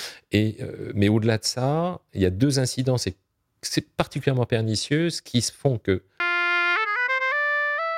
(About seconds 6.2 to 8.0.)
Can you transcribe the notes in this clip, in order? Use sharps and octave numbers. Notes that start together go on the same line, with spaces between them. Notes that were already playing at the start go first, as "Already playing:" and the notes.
Already playing: F4
A4
G#4
B4
C5
C5
D5
E5